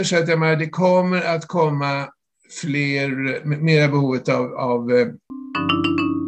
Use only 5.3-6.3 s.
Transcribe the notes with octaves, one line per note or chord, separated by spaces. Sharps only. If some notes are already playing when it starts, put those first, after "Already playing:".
Already playing: C4 D4
G2 D3 F3 C#4 D#4
D4 E4
D4 E4
C#4 D#4